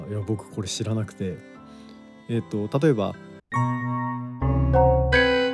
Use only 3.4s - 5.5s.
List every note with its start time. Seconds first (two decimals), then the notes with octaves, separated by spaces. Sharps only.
3.52 B2 A#5 C#6 A#6
3.84 B2
4.42 C#2 C3 E3 C#4
4.74 C5 F#5 A#5
5.13 C4 B4 G6 G#6 C#7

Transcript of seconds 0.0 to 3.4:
いや僕これ知らなくてえっ、ー、と例えば